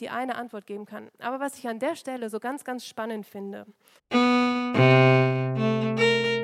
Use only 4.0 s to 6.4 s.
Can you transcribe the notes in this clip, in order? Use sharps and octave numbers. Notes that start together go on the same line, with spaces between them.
B3
C3
A3
A#4